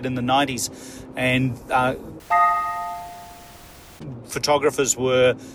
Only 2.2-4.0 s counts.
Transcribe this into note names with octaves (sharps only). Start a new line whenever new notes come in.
F5 A5 D#6 A#6 C7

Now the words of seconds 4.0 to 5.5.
photographers were